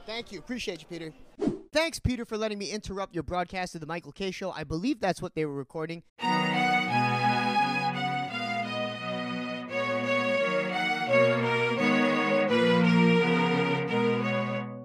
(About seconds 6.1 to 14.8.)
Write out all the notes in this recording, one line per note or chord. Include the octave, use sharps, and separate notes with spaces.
D#3 F#3 B3 A#5
F#5
B2 G#3 B3 G#5
C#3 F#3 B3
F#5
A#2 G#3 B3 F5
D#5
B2 F#3 B3
A#2 G#3 B3 C#5
C#5
D#3 F#3 A#3
F#5
B2 A#3 C#5
A#4
D#3 G#3 B3 C#5
A#2 F3 A#3 B4
A#4
C#3 F3 B3
B2 G#3 B3 A#4
C#5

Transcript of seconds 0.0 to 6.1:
Thank you. Appreciate you, Peter. Thanks, Peter, for letting me interrupt your broadcast of the Michael Kay Show. I believe that's what they were recording.